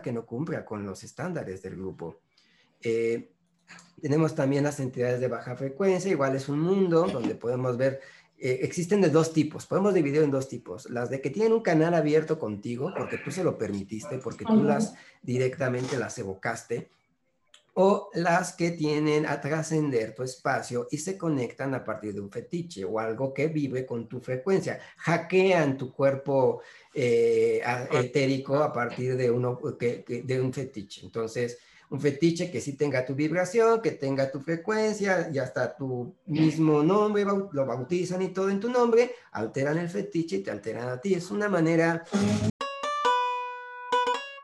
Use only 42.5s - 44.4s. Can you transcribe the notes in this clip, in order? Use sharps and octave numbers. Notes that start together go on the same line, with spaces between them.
C#5
D5
B4
B4
B4
C#5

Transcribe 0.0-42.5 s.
que no cumpla con los estándares del grupo. Eh, tenemos también las entidades de baja frecuencia, igual es un mundo donde podemos ver eh, existen de dos tipos, podemos dividir en dos tipos, las de que tienen un canal abierto contigo porque tú se lo permitiste, porque tú las directamente las evocaste, o las que tienen a trascender tu espacio y se conectan a partir de un fetiche o algo que vive con tu frecuencia, hackean tu cuerpo eh, etérico a partir de, uno, de un fetiche. Entonces, un fetiche que sí tenga tu vibración, que tenga tu frecuencia, ya está tu mismo nombre, lo bautizan y todo en tu nombre, alteran el fetiche y te alteran a ti. Es una manera